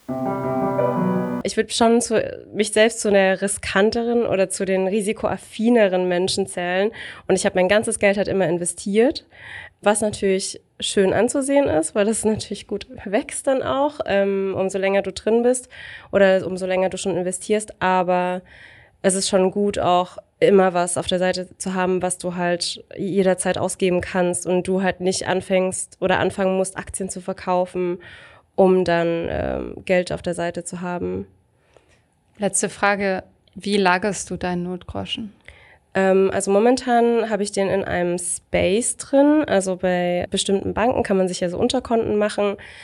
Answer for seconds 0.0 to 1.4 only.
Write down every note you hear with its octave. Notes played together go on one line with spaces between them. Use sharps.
C3
G3
C3
G3
B2 B4 D5
F#3
B2